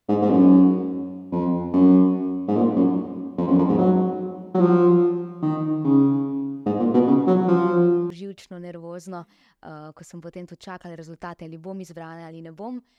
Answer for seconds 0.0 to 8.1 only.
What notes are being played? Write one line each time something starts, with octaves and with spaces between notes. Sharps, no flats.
G#2
G#2
F#2
F2
F#2
G#2
A#2
F#2
F2
F#2
F2
G#2
F#3
F#3
F3
D#3
C#3
G#2
A#2
B2
C#3
F#3
F3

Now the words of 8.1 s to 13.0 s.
živčno, nervozno, uh, ko sem potem tudi čakala rezultate, ali bom izbrana ali ne bom.